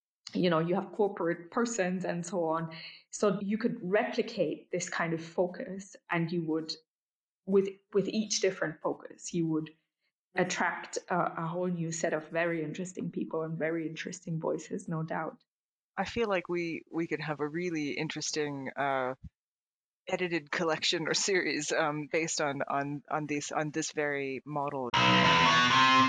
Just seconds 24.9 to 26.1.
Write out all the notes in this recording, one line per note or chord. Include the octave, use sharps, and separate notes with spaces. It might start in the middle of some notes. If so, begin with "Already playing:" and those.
B1
E2
B2
C3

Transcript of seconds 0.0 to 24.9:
you know you have corporate persons and so on so you could replicate this kind of focus and you would with with each different focus you would attract a, a, whole new set of very interesting people and very interesting voices, no doubt. I feel like we we could have a really interesting uh, edited collection or series um, based on on on this on this very model.